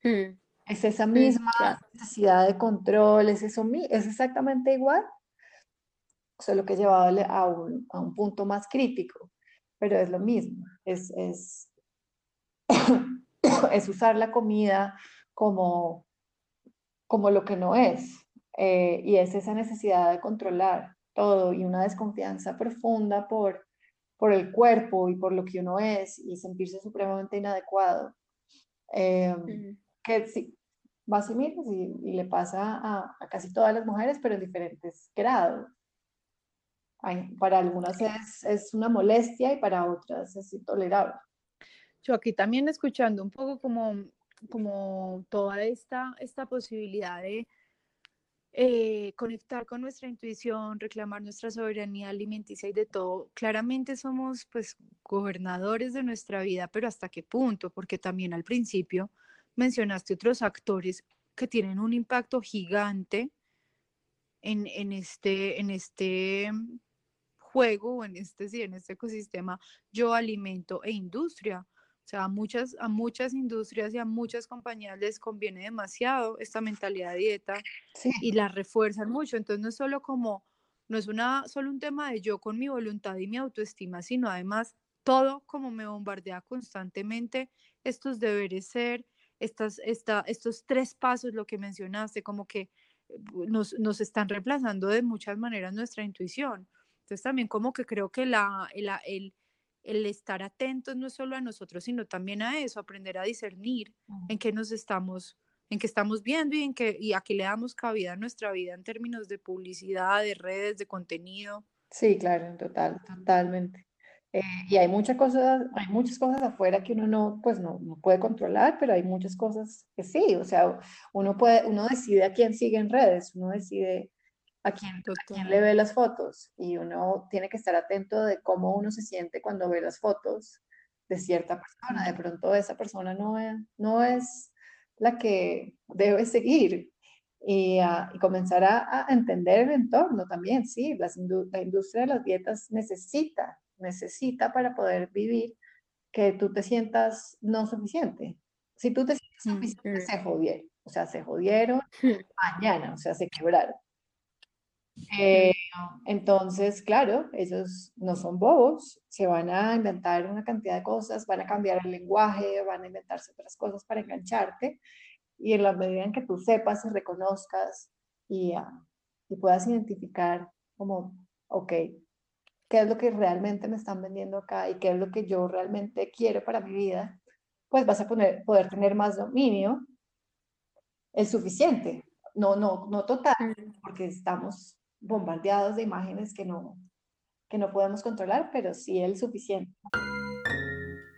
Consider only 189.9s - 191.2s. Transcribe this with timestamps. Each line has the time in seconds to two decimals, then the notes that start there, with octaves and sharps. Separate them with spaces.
189.94 C#2 B4 F6 C7
190.45 F2 C#3 A6 A#6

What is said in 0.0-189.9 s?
Hmm. Es esa misma necesidad de control, es, eso, es exactamente igual, solo que llevado a un, a un punto más crítico, pero es lo mismo, es, es, es usar la comida como, como lo que no es, eh, y es esa necesidad de controlar todo y una desconfianza profunda por, por el cuerpo y por lo que uno es y sentirse supremamente inadecuado. Eh, que sí, vas y miras y, le pasa a, casi todas las mujeres, pero en diferentes grados. Para algunas es, es, una molestia y para otras es intolerable. Yo aquí también escuchando un poco como, como toda esta, esta posibilidad de eh, conectar con nuestra intuición, reclamar nuestra soberanía alimenticia y de todo. Claramente somos pues gobernadores de nuestra vida, pero ¿hasta qué punto? Porque también al principio mencionaste otros actores que tienen un impacto gigante en, en este, en este juego, en este, sí, en este ecosistema yo alimento e industria. O sea, a muchas, a muchas industrias y a muchas compañías les conviene demasiado esta mentalidad de dieta y la refuerzan mucho. Entonces no es solo como, no es una, solo un tema de yo con mi voluntad y mi autoestima, sino además todo como me bombardea constantemente estos deberes ser, estas, esta, estos tres pasos, lo que mencionaste, como que eh, nos, nos están reemplazando de muchas maneras nuestra intuición. Entonces también como que creo que la, el, el el estar atentos no solo a nosotros, sino también a eso, aprender a discernir en qué nos estamos, en qué estamos viendo y en qué, y a qué le damos cabida a nuestra vida en términos de publicidad, de redes, de contenido. Sí, claro, total, totalmente. Eh, y hay muchas cosas, hay muchas cosas afuera que uno no, pues no, no, puede controlar, pero hay muchas cosas que sí, o sea, uno puede, uno decide a quién sigue en redes, uno decide a quién, le ve las fotos y uno tiene que estar atento de cómo uno se siente cuando ve las fotos de cierta persona. De pronto esa persona no es, no es la que debe seguir y, y comenzar a, entender el entorno también. Sí, la industria de las dietas necesita, necesita para poder vivir que tú te sientas no suficiente. Si tú te sientes mm, suficiente, se jodieron. O sea, se jodieron mañana, o sea, se quebraron. Eh, entonces, claro, ellos no son bobos, se van a inventar una cantidad de cosas, van a cambiar el lenguaje, van a inventarse otras cosas para engancharte. Y en la medida en que tú sepas y reconozcas y, ah, y puedas identificar como, ok, qué es lo que realmente me están vendiendo acá y qué es lo que yo realmente quiero para mi vida, pues vas a poner, poder tener más dominio, el suficiente, no, no, no total, porque estamos bombardeados de imágenes que no, que no podemos controlar, pero sí el suficiente